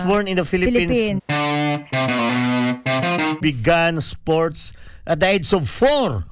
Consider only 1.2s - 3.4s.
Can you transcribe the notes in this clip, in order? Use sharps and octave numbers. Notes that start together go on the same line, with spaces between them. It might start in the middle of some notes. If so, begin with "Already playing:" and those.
D3
C3
B2
A#2
B2
C3
F3
D#3